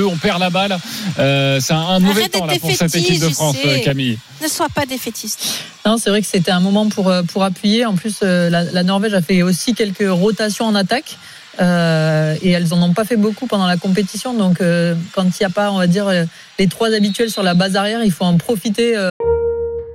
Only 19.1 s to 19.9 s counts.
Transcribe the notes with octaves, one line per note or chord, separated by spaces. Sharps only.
D#2 A#4